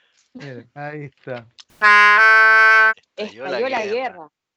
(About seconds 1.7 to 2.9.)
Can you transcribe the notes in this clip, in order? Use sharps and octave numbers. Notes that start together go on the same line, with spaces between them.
G#3
A3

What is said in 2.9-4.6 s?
Estalló, la, guerra. la guerra.